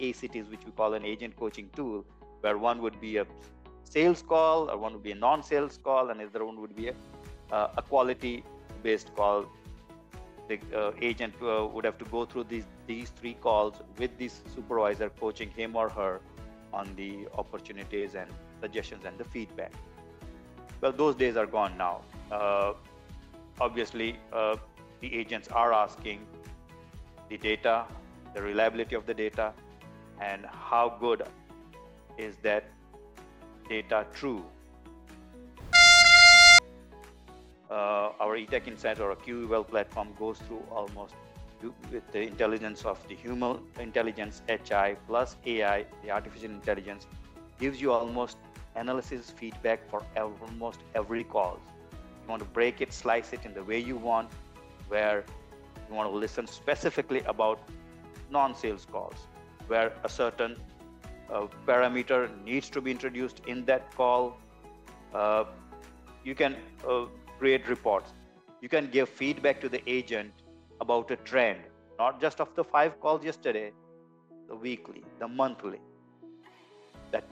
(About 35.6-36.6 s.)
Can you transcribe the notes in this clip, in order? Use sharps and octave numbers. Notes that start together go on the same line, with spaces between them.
F5
F5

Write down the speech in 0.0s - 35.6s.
ACTs, which we call an agent coaching tool, where one would be a sales call, or one would be a non-sales call, and the other one would be a, uh, a quality-based call. The uh, agent uh, would have to go through these these three calls with this supervisor coaching him or her on the opportunities and suggestions and the feedback. Well, those days are gone now. Uh, obviously, uh, the agents are asking the data, the reliability of the data, and how good is that data true.